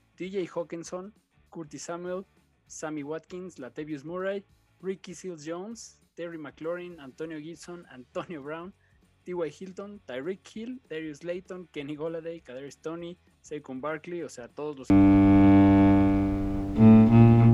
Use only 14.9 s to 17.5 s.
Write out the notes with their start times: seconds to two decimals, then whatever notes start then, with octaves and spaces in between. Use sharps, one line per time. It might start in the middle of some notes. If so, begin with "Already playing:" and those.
Already playing: G2
16.77 A2
17.10 A#2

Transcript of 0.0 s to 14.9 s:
DJ Hawkinson, Curtis Samuel, Sammy Watkins, Latavius Murray, Ricky Seals Jones, Terry McLaurin, Antonio Gibson, Antonio Brown, T.Y. Hilton, Tyreek Hill, Darius Layton, Kenny Golladay, Kadarius Tony, Saquon Barkley, o sea, todos los